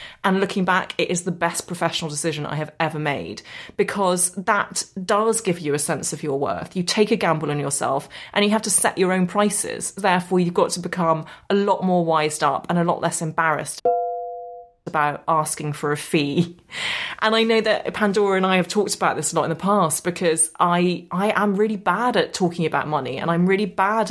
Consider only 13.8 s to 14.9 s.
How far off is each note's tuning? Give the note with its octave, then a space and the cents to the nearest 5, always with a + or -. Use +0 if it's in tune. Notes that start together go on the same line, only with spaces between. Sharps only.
B4 +0 F5 +0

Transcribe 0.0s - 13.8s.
And looking back, it is the best professional decision I have ever made because that does give you a sense of your worth. You take a gamble on yourself and you have to set your own prices. Therefore, you've got to become a lot more wised up and a lot less embarrassed